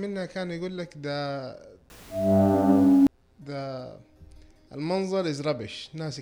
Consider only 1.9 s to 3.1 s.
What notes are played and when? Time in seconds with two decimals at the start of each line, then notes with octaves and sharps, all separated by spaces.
2.11 G2 E5
2.52 C#4